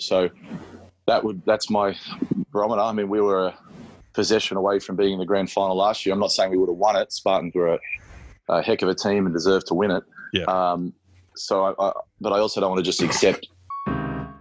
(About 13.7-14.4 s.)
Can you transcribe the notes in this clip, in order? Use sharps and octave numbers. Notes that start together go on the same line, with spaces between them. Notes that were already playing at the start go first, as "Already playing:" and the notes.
Already playing: C#6
C#2 C3 D#3